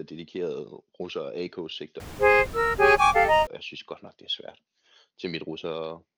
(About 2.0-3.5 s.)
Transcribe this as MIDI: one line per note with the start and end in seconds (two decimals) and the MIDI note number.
2.21 2.41 68
2.21 2.41 72
2.54 2.73 70
2.54 2.73 88
2.79 2.95 67
2.79 2.95 68
2.79 2.95 73
2.79 2.95 80
2.98 3.10 79
2.98 3.10 80
2.98 3.10 85
2.98 3.10 86
3.14 3.26 67
3.14 3.26 69
3.14 3.26 77
3.28 3.42 75
3.28 3.42 82